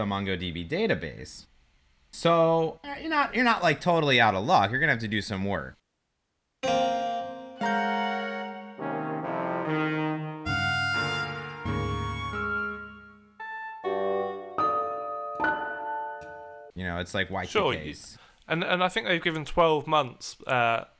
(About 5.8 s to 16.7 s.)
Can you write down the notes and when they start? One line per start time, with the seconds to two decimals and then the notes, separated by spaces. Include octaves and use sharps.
6.63 A#3 C4
7.61 G#3 A#4 C#5 F5 F#5 A#5 G6
8.79 C3 D#3 A#3 C#4
9.22 F2 C3 F3 G3 E4
9.65 D#3
10.46 G2 C#3 F5 F#5
10.94 D2 A#2 D3 A#4
11.65 D2 G#2 C#3 A#3 C#6
12.33 G#3 E6 F6
13.39 A5
13.84 G2 F#4 G4
14.58 A4 D5 F5 D#6
15.40 A5 F#6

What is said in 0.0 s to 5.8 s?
MongoDB database. So uh, you're not you're not like totally out of luck. You're gonna have to do some work.